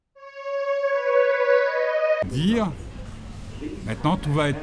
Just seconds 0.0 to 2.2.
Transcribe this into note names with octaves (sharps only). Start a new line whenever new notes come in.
C#5
B4
C#5
D#5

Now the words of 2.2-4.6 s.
dire maintenant tout va être